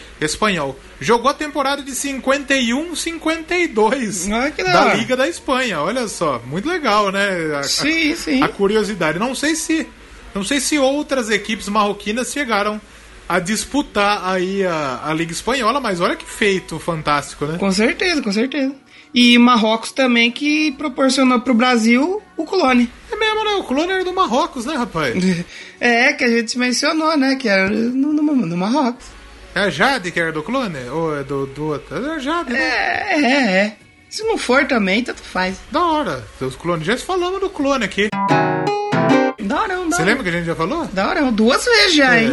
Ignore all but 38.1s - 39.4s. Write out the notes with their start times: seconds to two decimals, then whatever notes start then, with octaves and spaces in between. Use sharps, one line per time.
38.12 G3
38.29 F#2 C3 D#3 F#3 G#5
38.67 G#4
38.92 E2 A2 C3 E3 F3 A3
39.09 C4 D4 G4 G#4 A#4 C5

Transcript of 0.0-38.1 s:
espanhol. Jogou a temporada de 51-52 Olha que da. Liga da Espanha. Olha só, muito legal, né? A- a- Sim, sim. a curiosidade. Não sei se não sei se outras equipes marroquinas chegaram a disputar aí a, a Liga Espanhola, mas olha que feito fantástico, né? Com certeza, com certeza. E Marrocos também que proporcionou pro Brasil o clone. É mesmo, né? O clone era do Marrocos, né, rapaz? É, que a gente mencionou, né? Que era no, no, no Marrocos. É a Jade que era do clone? Ou é do, do outro? É a Jade, né? É, é, é. Se não for também, tanto faz. Da hora. Os clones. Já falamos do clone aqui.